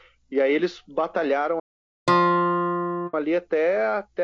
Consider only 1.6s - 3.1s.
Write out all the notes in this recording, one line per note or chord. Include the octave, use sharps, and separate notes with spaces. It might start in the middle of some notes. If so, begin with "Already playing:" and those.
F3